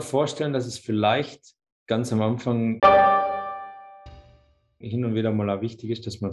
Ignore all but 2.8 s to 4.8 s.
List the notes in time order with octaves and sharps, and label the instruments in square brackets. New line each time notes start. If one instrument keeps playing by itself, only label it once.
[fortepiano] D5 G5 D6